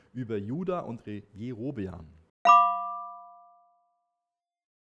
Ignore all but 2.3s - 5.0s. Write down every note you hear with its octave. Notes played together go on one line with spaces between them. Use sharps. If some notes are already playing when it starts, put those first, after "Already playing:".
F5 B5 D6